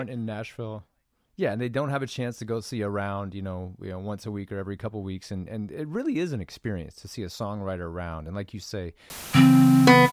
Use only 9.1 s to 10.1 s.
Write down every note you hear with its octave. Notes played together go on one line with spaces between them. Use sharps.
C#3 E3 F#3 C4
B3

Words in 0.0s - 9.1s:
aren't in Nashville. Yeah, and they don't have a chance to go see a round, you know, you know, once a week or every couple of weeks, and and it really is an experience to see a songwriter around. And like you say,